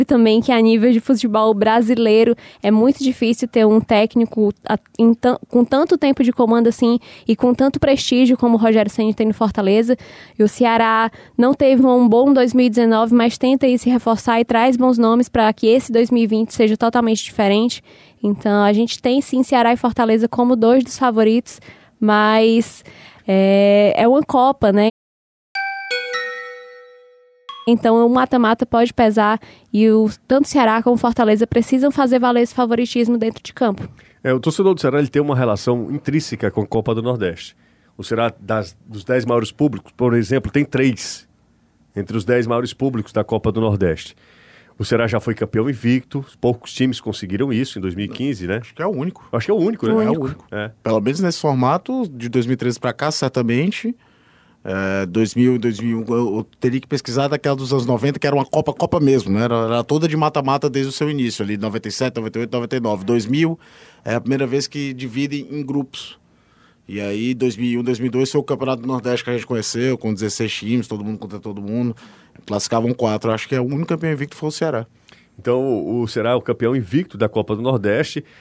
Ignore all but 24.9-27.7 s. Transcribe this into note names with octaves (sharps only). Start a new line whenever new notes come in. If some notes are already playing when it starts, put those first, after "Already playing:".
G5 G6
B4 F#6 C#7 D#7
E6 A#6 B6
C#6